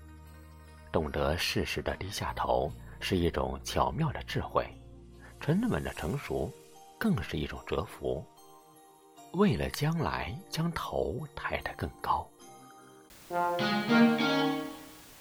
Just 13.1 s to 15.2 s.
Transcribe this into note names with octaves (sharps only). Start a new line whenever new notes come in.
F3
G#3
D#3 A#3
D#3 C#4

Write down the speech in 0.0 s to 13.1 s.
懂得适时的低下头是一种巧妙的智慧，沉稳的成熟更是一种折服。为了将来，将头抬得更高。